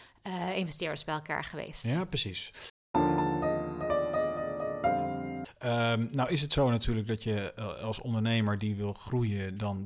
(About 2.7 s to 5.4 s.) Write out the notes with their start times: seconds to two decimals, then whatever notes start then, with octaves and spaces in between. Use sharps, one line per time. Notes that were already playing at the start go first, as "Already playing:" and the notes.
2.94 D#2 D3 F3 A#3 D4 A5
3.18 A5
3.42 D#5
3.81 D#5
3.90 D5
4.13 D#5
4.37 D#5
4.60 D#5
4.84 F2 D3 G3 C4 F5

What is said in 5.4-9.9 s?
Um, nou is het zo natuurlijk dat je uh, als ondernemer die wil groeien, dan